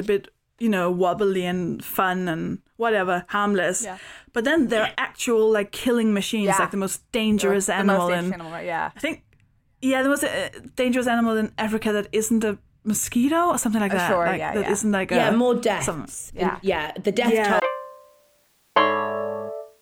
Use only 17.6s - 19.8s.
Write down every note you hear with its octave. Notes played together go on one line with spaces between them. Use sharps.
C5 D5
G#2 A4 C#5 D5 E5 B5 C6